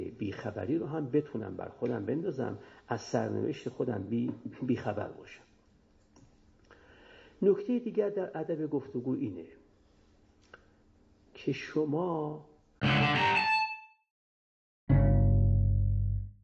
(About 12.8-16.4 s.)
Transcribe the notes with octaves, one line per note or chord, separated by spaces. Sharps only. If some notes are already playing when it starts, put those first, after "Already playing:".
C#2 D3
D3
G3 A#5
A5
G1 C#3 C#4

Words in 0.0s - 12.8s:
بیخبری رو هم بتونم بر خودم بندازم از سرنوشت خودم بی بیخبر باشم. نکته دیگر در ادب گفتگو اینه که شما